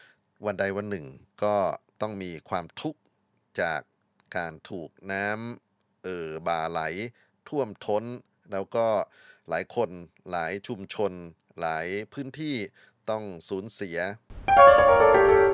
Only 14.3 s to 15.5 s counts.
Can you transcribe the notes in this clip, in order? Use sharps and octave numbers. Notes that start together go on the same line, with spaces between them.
G5
C#5 F5
D5
C#5
A#4
A4 D5
G4
A4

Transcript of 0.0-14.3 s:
วันใดวันหนึ่งก็ต้องมีความทุกข์จากการถูกน้ำเอ่อบาไหลท่วมท้นแล้วก็หลายคนหลายชุมชนหลายพื้นที่ต้องสูญเสีย